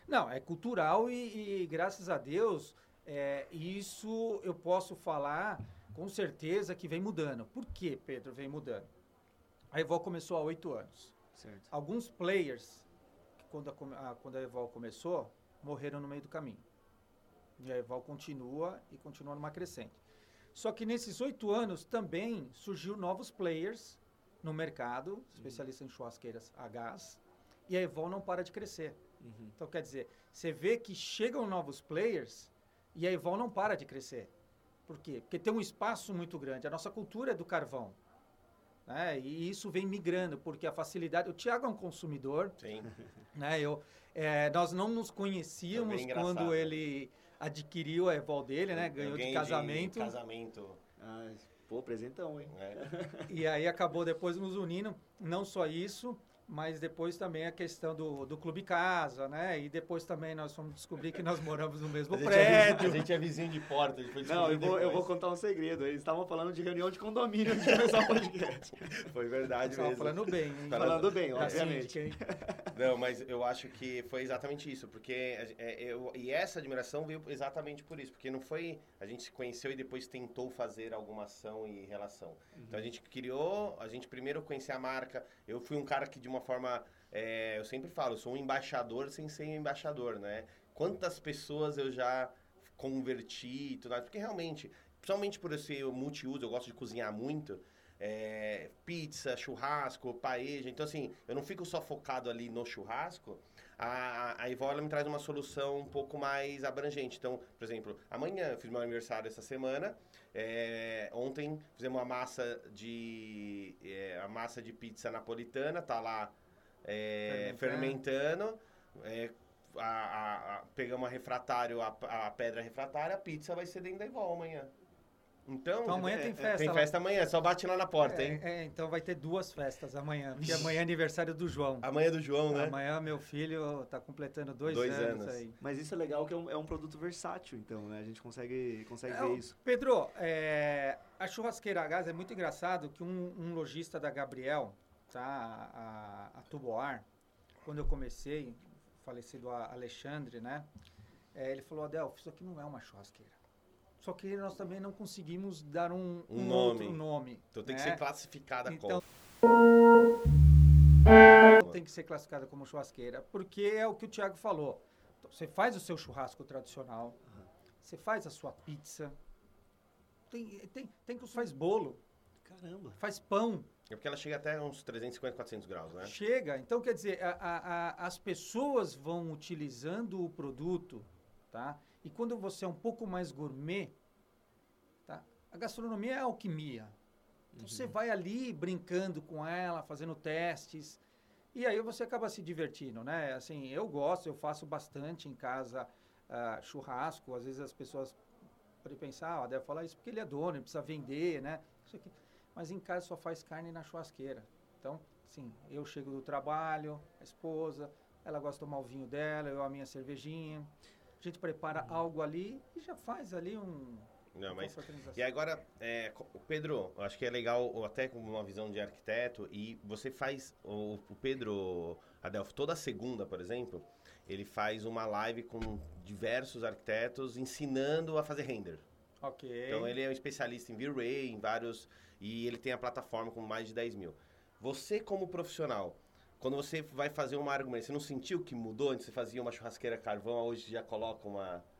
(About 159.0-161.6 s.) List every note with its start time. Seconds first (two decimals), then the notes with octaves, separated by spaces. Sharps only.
159.43 A#3 A#4
160.25 D2
161.07 A3 G5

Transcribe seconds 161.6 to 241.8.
Então tem que ser classificada como churrasqueira. Porque é o que o Tiago falou. Então, você faz o seu churrasco tradicional, uhum. você faz a sua pizza. Tem, tem, tem que faz bolo. Caramba. Faz pão. É porque ela chega até uns 350, 400 graus, né? Chega. Então, quer dizer, a, a, a, as pessoas vão utilizando o produto, tá? E quando você é um pouco mais gourmet, a gastronomia é alquimia. Então uhum. você vai ali brincando com ela, fazendo testes, e aí você acaba se divertindo, né? Assim, eu gosto, eu faço bastante em casa uh, churrasco. Às vezes as pessoas podem pensar, ah, deve falar isso porque ele é dono, ele precisa vender, né? Isso aqui. Mas em casa só faz carne na churrasqueira. Então, sim, eu chego do trabalho, a esposa, ela gosta de tomar o vinho dela, eu a minha cervejinha. A gente prepara uhum. algo ali e já faz ali um, Não, mas... E agora, é, Pedro, acho que é legal, até com uma visão de arquiteto, e você faz, o, o Pedro Adelfo, toda segunda, por exemplo, ele faz uma live com diversos arquitetos ensinando a fazer render. Ok. Então ele é um especialista em V-Ray, em vários. E ele tem a plataforma com mais de 10 mil. Você, como profissional, quando você vai fazer uma argumento, você não sentiu que mudou? Antes você fazia uma churrasqueira carvão, hoje já coloca uma.